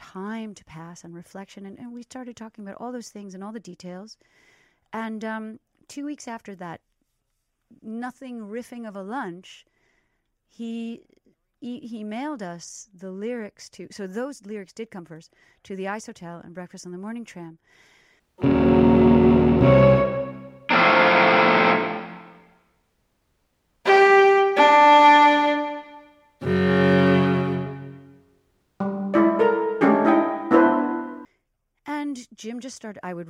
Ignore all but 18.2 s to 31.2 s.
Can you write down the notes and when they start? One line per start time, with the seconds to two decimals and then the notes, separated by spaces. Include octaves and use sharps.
18.43 D#1 C#3 F#3 A#3
19.61 C2 C3 C#5
20.71 A2 F3 A3 C4 D4
23.86 G4
24.56 D4
26.44 F#2 C#3
28.80 G3
29.14 G#3 E4 D5
29.39 A4 A#4 A#5
29.81 G#3 A3 C#4 D4 G4 G#4
30.05 D#4 E4 D#5 G5
30.51 B3 D4 E4 B4 C5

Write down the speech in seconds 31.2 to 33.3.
And Jim just started, I would